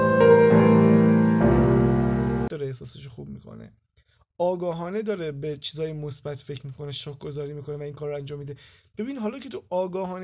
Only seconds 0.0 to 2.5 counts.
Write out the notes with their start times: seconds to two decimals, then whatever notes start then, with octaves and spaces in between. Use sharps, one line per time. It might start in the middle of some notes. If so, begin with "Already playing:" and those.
Already playing: A2 E3 G3 C5
0.20 A#4
0.50 A2 E3 G3
1.41 C2 A#2 G3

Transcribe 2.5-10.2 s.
داره احساسش خوب می‌کنه. آگاهانه داره به چیزای مثبت فکر می‌کنه شک گذاری می‌کنه و این کار رو انجام میده. ببین حالا که تو آگاهانه